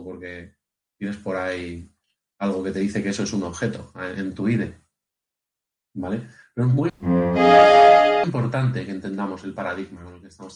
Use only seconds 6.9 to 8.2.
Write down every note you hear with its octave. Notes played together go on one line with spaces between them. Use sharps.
F2
D4 G#4 D#5 F5